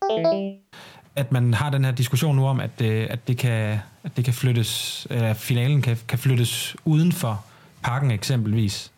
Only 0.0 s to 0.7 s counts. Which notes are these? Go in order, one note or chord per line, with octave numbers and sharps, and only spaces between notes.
G4
A3
E3
E4
G3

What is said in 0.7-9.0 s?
at man har den her diskussion nu om, at, øh, at, det, kan, at det kan flyttes, eller finalen kan, kan flyttes udenfor parken eksempelvis.